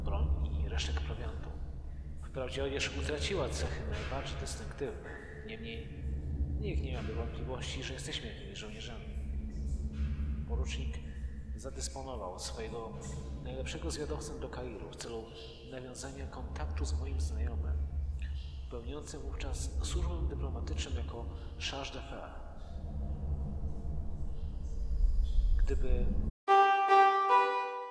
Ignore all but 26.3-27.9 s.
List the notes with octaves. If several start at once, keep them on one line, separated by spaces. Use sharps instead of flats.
G4
G4
B4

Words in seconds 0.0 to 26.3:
broń i resztek prowiantu. Wprawdzie odzież utraciła cechy najbardziej dystynktywne, niemniej nikt nie miałby wątpliwości, że jesteśmy jakimiś żołnierzami. Porucznik zadysponował swojego najlepszego zwiadowcę do Kairu w celu nawiązania kontaktu z moim znajomym, pełniącym wówczas służbę dyplomatyczną jako charge d'affaires. Gdyby